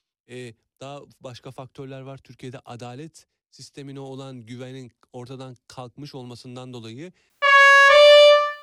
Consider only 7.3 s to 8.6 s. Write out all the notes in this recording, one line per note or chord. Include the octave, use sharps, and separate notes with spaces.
C#5
D5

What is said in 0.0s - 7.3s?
E, daha başka faktörler var. Türkiye'de adalet sistemine olan güvenin ortadan kalkmış olmasından dolayı